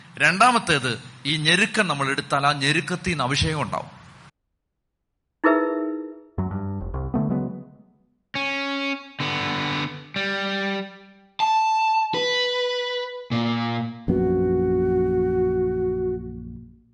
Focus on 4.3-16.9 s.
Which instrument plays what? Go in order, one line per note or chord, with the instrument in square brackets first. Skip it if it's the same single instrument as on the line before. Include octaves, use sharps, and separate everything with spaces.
[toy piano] D#4 E4 G#4 A#4 B4 E5
[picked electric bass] F#2 F#3
G2
F1
C2
D3 D#3 A3 B3
C#3 F#3 G#3 B3
[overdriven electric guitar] C#4
D3 B3
G3
A5
B4
A#2
[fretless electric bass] A#1 F#2 B3 [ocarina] F#4